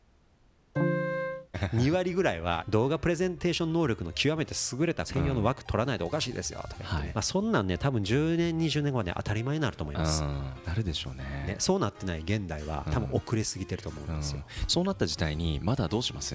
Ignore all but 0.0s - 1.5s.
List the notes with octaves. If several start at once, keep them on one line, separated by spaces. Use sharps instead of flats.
D3 F3 C5